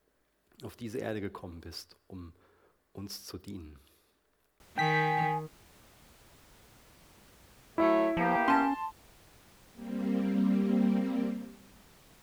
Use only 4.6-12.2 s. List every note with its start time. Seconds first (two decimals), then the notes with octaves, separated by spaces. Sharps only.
4.78 D#3 G5 G#5 B6
7.78 F#3 A3 E4 C#5 E5
8.17 F3 A#3 B3 G4
8.48 C#4 A5 C6
9.74 G3 A#3 C4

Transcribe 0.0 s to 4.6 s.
auf diese Erde gekommen bist, um uns zu dienen.